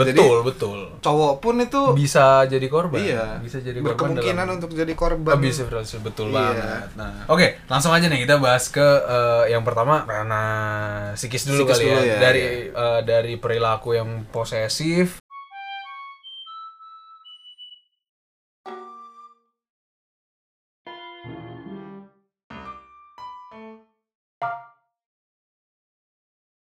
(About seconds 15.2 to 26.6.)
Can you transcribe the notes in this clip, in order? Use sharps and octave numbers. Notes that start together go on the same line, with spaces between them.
C#6
G5
C#6
G7
E6
E6
F#7
A#3 F#4 G4 D6
F4 B4
D#2 A#2 C#3 E3
G3
C2
D6
B5
A3
F5 A#5 D6 F6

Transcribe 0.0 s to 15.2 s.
Jadi betul betul. cowok pun itu Bisa jadi korban. iya Bisa jadi korban berkemungkinan dalam- untuk jadi korban. Abusive relationship betul Iya. banget. Nah, oke, langsung aja nih kita bahas ke eh, yang pertama ranah psikis dulu Psikis kali dulu ya. ya, dari iya. eh, dari perilaku yang posesif.